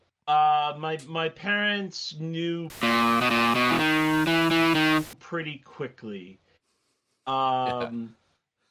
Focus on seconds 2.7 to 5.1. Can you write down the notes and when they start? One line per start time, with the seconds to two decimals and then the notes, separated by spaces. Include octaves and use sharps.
2.83 A#2
3.21 B2
3.31 A#2
3.55 B2
3.71 E3
3.79 D#3
4.27 E3
4.51 E3
4.75 D#3